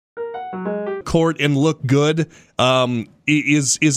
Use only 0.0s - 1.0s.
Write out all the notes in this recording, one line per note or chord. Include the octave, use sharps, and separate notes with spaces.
A#4
F#5
F#3
G#3
G4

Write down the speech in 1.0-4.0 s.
court and look good um, is is